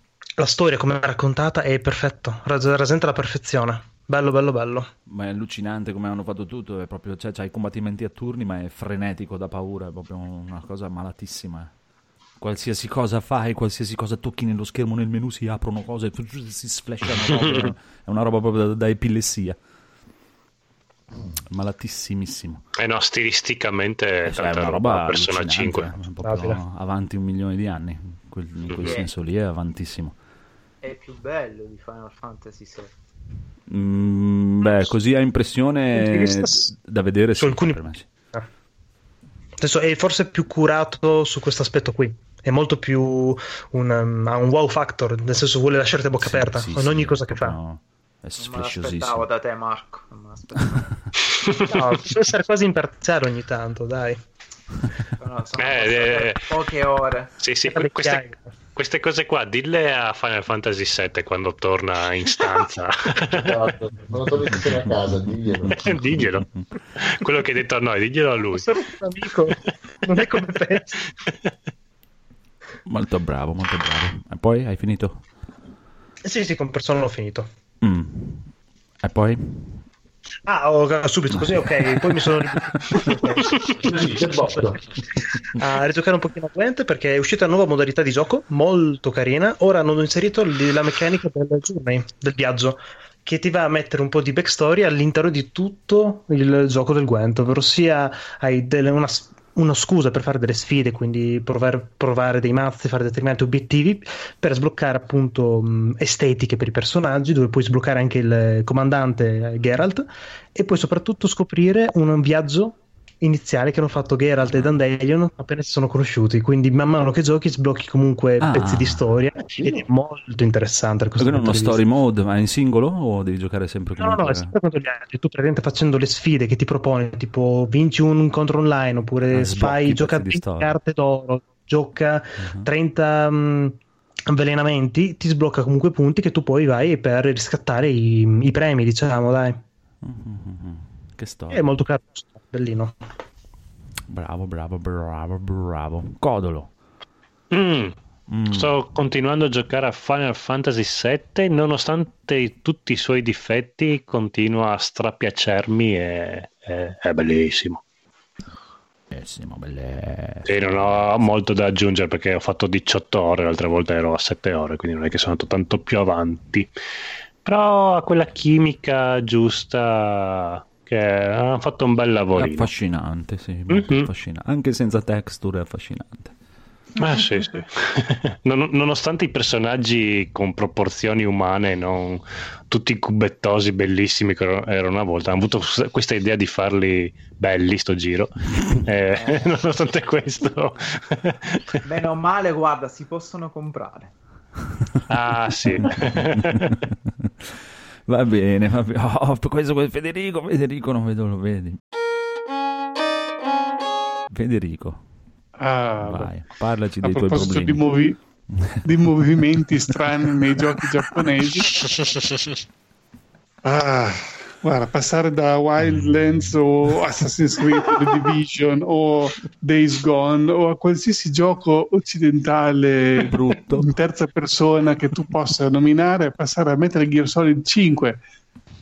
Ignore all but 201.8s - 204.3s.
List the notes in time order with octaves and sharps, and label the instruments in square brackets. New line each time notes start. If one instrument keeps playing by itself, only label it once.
[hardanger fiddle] A#4
C#4
D#4 D5
C4 C#4
G#4 C#5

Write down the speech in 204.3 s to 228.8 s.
Federico, Ah, vai, parlaci dei tuoi proposito problemi. di, movi- di movimenti strani nei giochi giapponesi, ah, guarda, passare da Wildlands o Assassin's Creed The Division o Days Gone o a qualsiasi gioco occidentale Brutto. in terza persona che tu possa nominare, passare a Metal Gear Solid 5.